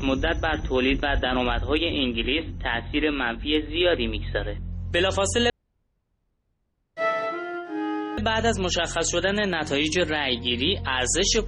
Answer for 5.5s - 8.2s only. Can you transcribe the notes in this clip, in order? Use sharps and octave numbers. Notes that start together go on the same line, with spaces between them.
A4 E5
F4
D#4 G#4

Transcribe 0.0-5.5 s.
مدت بر تولید و درآمدهای انگلیس تاثیر منفی زیادی می‌گذاره. بلافاصله